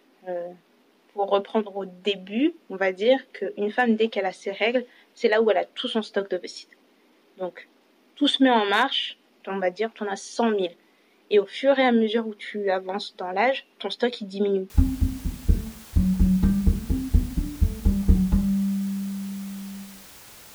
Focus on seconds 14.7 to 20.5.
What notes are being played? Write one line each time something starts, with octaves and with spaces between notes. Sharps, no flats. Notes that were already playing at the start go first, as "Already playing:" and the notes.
C4
C4
B3
A3
F#3
F#3
G3
A3
C4
B3
D4
A3
G3
F#3
G3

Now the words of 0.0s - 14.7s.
Euh, pour reprendre au début, on va dire qu'une femme, dès qu'elle a ses règles, c'est là où elle a tout son stock d'ovocytes. Donc, tout se met en marche, on va dire, tu en as 100 000. Et au fur et à mesure où tu avances dans l'âge, ton stock il diminue.